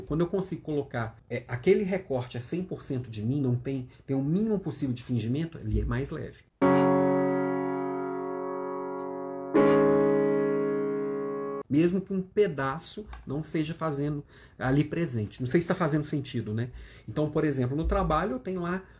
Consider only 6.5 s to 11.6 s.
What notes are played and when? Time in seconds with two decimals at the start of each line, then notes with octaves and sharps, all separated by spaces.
6.62 C#3 F#3 C#4
9.54 D#3 G#3 C#4